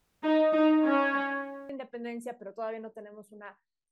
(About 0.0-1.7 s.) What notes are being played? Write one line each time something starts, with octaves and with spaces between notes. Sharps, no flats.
D#4
D#4
C#4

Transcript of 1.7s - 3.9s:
independencia, pero todavía no tenemos una